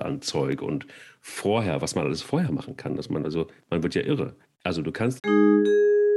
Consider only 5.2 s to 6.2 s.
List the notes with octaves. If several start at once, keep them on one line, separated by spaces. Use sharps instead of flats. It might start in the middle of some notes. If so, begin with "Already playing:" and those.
G#3 D#4 G#4
G#4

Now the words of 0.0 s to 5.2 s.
an Zeug und vorher, was man alles vorher machen kann, dass man also, man wird ja irre. Also du kannst